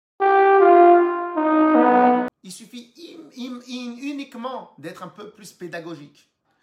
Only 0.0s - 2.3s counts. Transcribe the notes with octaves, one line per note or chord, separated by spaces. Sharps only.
G4
F4
D#4
B3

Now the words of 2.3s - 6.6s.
Il suffit uniquement d'être un peu plus pédagogique.